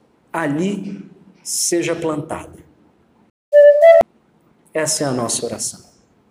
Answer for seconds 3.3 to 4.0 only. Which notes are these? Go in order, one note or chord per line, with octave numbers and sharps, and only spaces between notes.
D5
E5